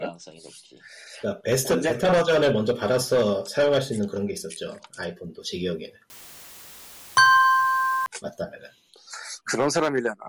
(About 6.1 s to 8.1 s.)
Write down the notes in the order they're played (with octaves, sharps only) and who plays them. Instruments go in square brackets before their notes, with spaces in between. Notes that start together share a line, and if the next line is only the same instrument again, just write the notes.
[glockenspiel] C6 G6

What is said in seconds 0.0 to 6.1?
가능성이 높지. 그러니까 베스트 언제- 베타 버전을 먼저 받아서 사용할 수 있는 그런 게 있었죠. 아이폰도 제 기억에는